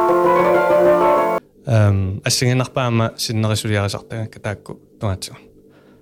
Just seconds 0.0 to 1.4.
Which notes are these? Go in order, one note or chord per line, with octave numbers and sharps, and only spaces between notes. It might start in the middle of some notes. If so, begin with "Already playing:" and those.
Already playing: A3 F4
F3
F3 B4
F3 C#5
D5
F3 F5
F3 D5
D4 D5
A3 C#5
A3 C#5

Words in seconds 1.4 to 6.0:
эм ассигиннарпаама синнерисулиарисартагакка таакку тунгатсуа